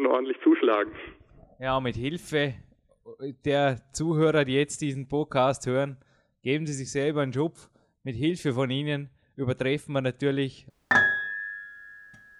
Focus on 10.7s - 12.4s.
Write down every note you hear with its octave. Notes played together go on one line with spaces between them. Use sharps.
G#6 A6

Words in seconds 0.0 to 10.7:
ordentlich zuschlagen. Ja, mit Hilfe der Zuhörer, die jetzt diesen Podcast hören, Geben Sie sich selber einen Schubf. Mit Hilfe von Ihnen übertreffen wir natürlich.